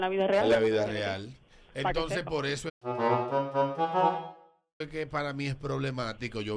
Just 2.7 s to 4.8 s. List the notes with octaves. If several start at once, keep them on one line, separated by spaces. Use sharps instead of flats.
B2
A#2
B2
C#3
C#3
E3
F#3
E3